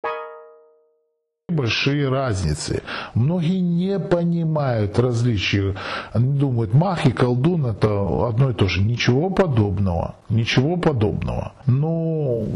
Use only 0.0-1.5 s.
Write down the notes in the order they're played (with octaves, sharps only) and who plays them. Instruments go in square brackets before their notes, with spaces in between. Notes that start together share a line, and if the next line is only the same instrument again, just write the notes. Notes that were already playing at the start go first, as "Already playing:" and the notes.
[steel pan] A#4 D#5 G#5 B5 C#6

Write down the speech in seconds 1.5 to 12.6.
большие разницы. Многие не понимают различия. Они думают, маг и колдун– это одно и то же. Ничего подобного. Ничего подобного. Но